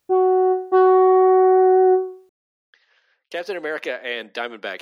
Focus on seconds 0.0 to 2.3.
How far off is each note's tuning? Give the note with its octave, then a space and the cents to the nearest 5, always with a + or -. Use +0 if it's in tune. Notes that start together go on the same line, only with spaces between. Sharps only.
F#4 +10
F#4 +15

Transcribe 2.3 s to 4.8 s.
Captain America and Diamondback